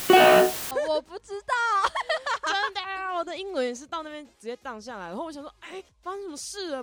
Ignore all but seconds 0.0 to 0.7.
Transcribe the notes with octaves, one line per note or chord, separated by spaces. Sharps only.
F#4 A4 D#5 F#5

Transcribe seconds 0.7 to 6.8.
我不知道，真的，我的英文也是到那边直接荡下来。然后我想说，哎，发生什么事了？